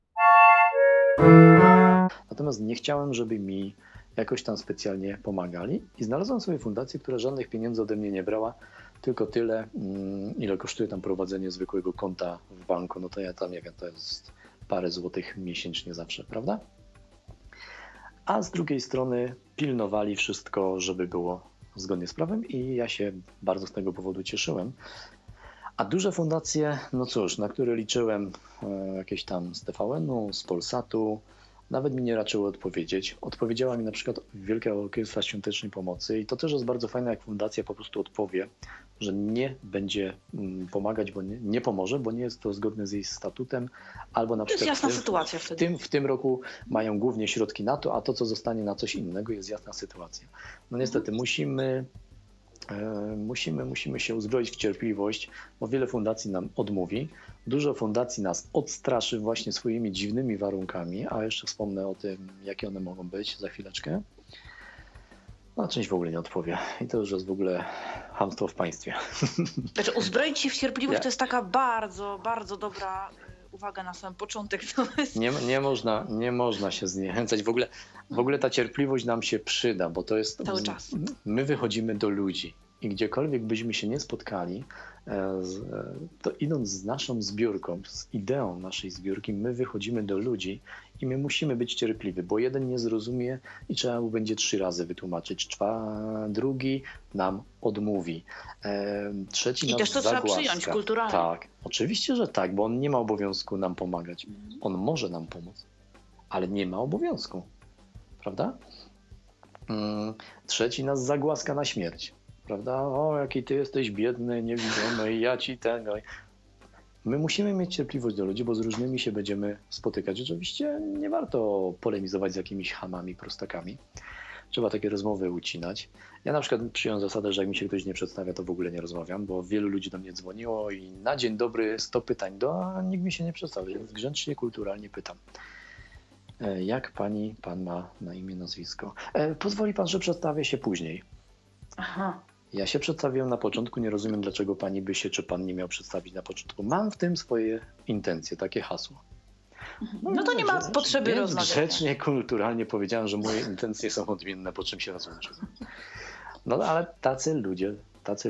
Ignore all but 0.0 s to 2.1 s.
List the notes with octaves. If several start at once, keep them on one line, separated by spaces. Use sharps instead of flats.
F5 A5 C#6
A#4 C#5
E3 A4 F5
F#3